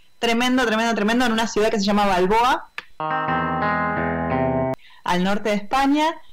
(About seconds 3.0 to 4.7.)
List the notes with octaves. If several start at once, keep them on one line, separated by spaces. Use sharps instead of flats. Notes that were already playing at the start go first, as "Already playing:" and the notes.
Already playing: D#3
C4
E2 C4
G#3
E2
C3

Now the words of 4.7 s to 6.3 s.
al norte de España,